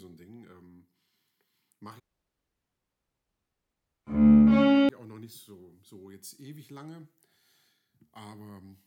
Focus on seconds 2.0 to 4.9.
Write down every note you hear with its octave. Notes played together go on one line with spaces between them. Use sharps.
D2
C#4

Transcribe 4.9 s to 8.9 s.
ich auch noch nicht so, so jetzt ewig lange. Aber